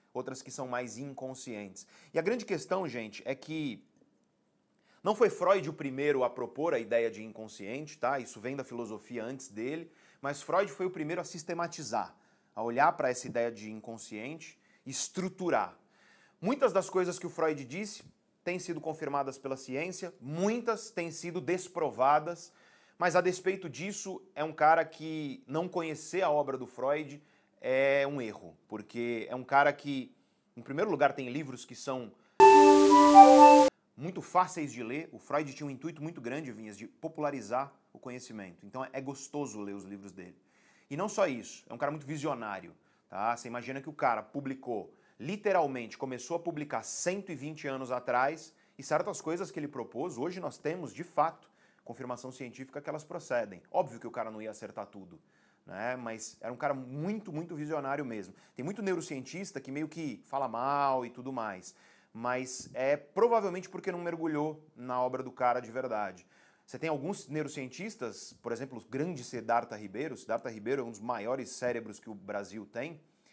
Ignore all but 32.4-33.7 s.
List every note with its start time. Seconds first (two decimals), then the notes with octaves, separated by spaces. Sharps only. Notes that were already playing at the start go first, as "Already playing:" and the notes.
Already playing: G4 A5
32.54 D4
32.89 D4 B5
33.12 G5
33.24 C5
33.37 A5